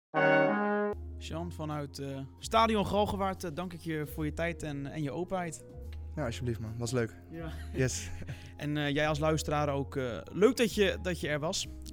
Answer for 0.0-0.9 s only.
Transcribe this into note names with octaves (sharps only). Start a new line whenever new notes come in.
D#3 G3 C#4 C#5 F#5
G#3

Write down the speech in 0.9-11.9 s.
Sean, vanuit Stadion Galgenwaard dank ik je voor je tijd en, en je openheid. Ja, alsjeblieft man. Was leuk. Ja. Yes. en jij als luisteraar ook leuk dat je, dat je er was